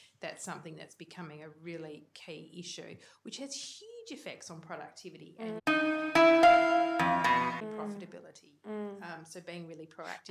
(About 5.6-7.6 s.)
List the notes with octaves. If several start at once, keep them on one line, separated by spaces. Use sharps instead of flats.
D#4
E4
F5
F2
B2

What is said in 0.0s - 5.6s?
That's something that's becoming a really key issue, which has huge effects on productivity and mm.